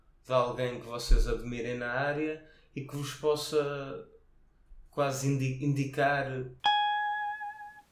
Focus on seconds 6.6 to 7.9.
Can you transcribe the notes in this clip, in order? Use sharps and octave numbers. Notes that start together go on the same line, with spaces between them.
G#5